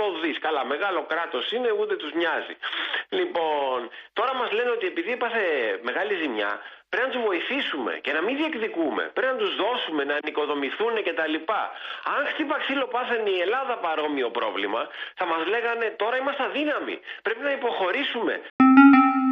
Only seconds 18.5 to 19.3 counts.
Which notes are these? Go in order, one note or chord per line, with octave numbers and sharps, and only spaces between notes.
C4
C#4
C4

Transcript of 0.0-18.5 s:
δις. Καλά, μεγάλο κράτος είναι, ούτε τους νοιάζει. Λοιπόν, τώρα μας λένε ότι επειδή έπαθε μεγάλη ζημιά, πρέπει να τους βοηθήσουμε και να μην διεκδικούμε. Πρέπει να τους δώσουμε, να ανοικοδομηθούν κτλ. Αν χτύπα ξύλο πάθαινε η Ελλάδα παρόμοιο πρόβλημα, θα μας λέγανε τώρα είμαστε αδύναμοι. Πρέπει να υποχωρήσουμε.